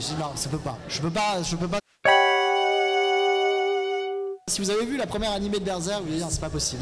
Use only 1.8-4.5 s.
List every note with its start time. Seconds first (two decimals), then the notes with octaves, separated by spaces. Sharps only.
2.05 G4 C#5 D#5 F#5 G5 B5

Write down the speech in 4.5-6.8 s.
Si vous avez vu la première animée de Berserk, vous allez dire, c'est pas possible